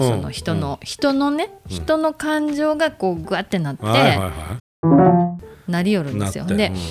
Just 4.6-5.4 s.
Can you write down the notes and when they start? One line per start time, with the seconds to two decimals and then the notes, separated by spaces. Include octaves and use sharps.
4.83 E3
4.91 C#3
4.98 F#3
5.06 F3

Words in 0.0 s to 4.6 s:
うん。その人の、人のね、人の感情がこうグワってなって、はいはいは